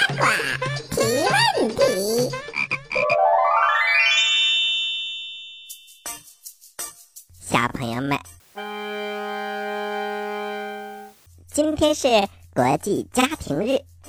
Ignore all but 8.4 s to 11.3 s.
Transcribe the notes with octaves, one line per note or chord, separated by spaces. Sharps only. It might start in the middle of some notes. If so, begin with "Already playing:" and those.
G#3 G5